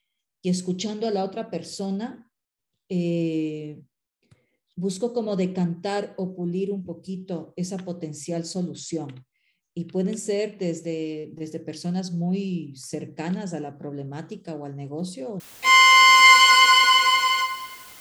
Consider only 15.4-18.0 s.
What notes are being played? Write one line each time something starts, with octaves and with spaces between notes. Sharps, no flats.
C6 F#6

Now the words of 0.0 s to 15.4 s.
y escuchando a la otra persona, eh, busco como decantar o pulir un poquito esa potencial solución. Y pueden ser desde, desde personas muy cercanas a la problemática o al negocio, o